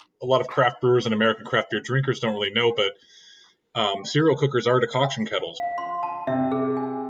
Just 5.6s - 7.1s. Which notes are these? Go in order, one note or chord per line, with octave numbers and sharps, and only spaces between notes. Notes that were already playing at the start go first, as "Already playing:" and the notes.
Already playing: F5
C6
A5
C3 E5
G#4
G#5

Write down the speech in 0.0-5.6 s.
a lot of craft brewers and American craft beer drinkers don't really know, but um, cereal cookers are decoction kettles.